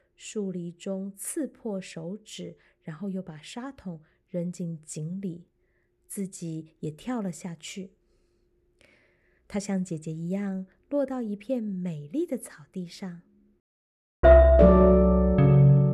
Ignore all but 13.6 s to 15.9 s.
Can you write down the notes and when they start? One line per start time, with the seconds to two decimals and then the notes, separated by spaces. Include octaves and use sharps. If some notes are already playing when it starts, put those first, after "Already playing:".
14.23 C2 F4 C5 E5
14.59 F#3 A4 D5
15.38 C#3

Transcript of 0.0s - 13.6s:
树篱中，刺破手指，然后又把沙桶扔进井里，自己也跳了下去。她像姐姐一样，落到一片美丽的草地上，